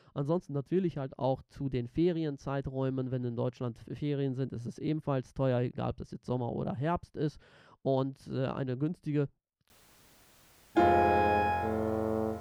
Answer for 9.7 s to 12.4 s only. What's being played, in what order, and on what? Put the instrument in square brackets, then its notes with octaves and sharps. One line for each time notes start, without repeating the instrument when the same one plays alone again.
[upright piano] F1 F4 [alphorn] G#2 [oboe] G#5
[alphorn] A2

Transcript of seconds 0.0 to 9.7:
Ansonsten natürlich halt auch zu den Ferienzeiträumen. Wenn in Deutschland Ferien sind, ist es ebenfalls teuer teuer, egal ob das jetzt Sommer oder Herbst ist. Und äh, eine günstige